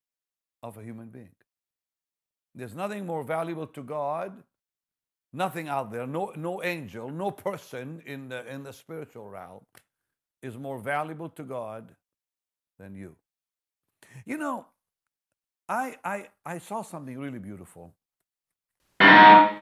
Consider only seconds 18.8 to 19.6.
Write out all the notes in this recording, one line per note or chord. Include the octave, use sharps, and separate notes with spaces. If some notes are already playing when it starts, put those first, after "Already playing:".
G2
G#2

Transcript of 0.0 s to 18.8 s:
of a human being. There's nothing more valuable to God, nothing out there, no, no angel, no person in the, in the spiritual realm is more valuable to God than you. You know, I, I, I saw something really beautiful